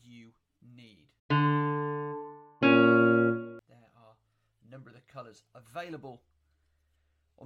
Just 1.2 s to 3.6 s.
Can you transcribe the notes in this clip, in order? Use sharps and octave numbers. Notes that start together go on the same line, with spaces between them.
D3
A#2 C#4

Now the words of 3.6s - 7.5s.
There are a number of the colors available. Or